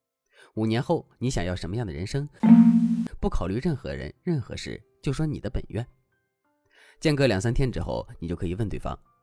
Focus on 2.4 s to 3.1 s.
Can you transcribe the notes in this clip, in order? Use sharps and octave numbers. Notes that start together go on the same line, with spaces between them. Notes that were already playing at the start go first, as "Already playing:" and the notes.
F3 A3 A#3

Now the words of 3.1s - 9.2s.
不考虑任何人、任何事，就说你的本愿。间隔两三天之后，你就可以问对方，